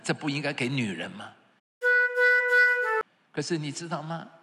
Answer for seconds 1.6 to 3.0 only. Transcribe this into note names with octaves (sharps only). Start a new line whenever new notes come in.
B4
B4
B4
A4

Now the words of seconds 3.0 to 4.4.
可是你知道吗？